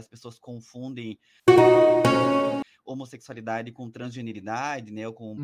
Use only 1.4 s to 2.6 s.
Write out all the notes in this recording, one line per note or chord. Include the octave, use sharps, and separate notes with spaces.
F#4
D#4
C#4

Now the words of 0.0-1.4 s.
as pessoas confundem